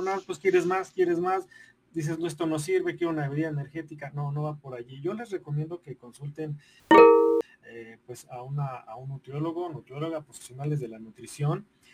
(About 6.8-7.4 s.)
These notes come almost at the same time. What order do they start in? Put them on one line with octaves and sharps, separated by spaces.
E4 G#4 A#4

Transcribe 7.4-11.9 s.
eh, pues a, una, a un nutriólogo, nutrióloga, profesionales de la nutrición,